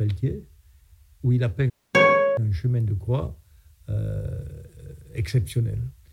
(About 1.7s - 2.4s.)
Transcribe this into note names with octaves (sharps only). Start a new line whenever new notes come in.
C#5